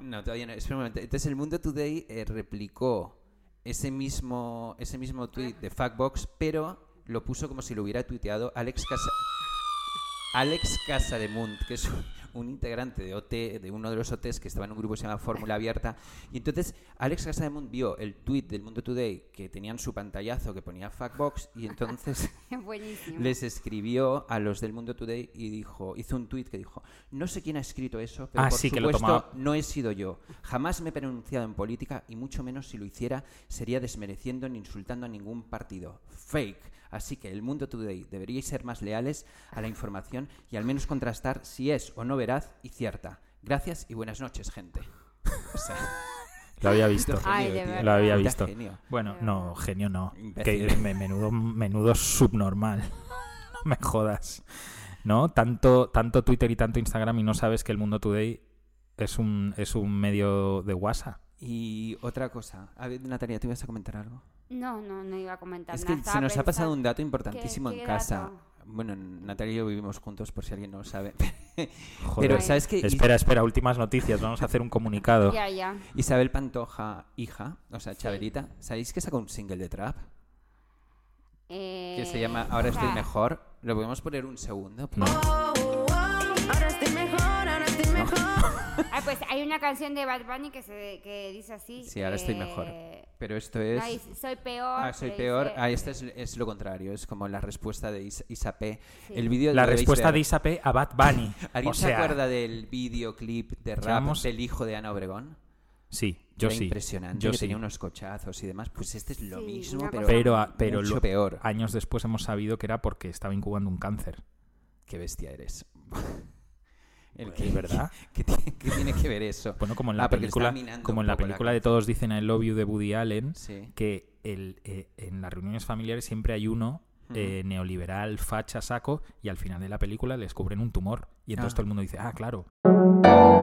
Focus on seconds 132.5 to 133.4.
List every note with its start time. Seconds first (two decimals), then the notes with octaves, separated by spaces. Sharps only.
132.65 F#3 G#3
133.04 F#1 E3 A#3 D5 F#5 A5